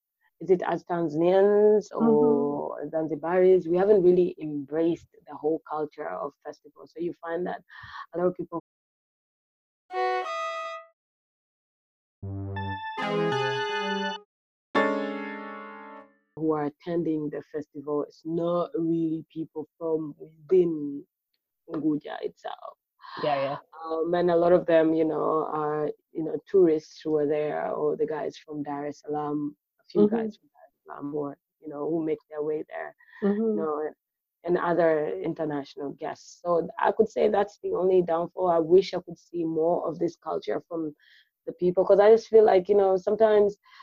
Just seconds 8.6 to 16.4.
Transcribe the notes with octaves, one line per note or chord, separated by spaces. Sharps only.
F#4 B4
E5 D#6
G2
A5
E3 G#3 C4 G#4
C3 G#5 A5 F#6
G3
G#3 C#4 D4 A4 C#5 A6